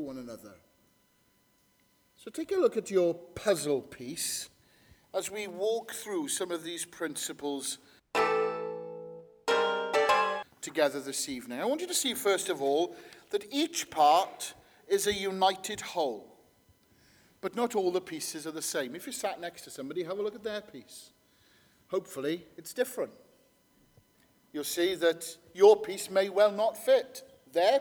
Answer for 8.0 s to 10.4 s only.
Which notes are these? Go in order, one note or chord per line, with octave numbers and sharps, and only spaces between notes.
E3 A3 G4 A4
G3 G#3 C4 A#4
G4 A4 D5
G3 C5 D5 G#5